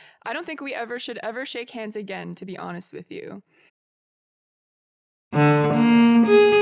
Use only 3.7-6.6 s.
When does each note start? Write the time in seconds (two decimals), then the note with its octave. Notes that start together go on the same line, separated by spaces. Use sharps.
5.34 D3
5.74 A#3
6.27 G#4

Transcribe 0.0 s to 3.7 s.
I don't think we ever should ever shake hands again, to be honest with you.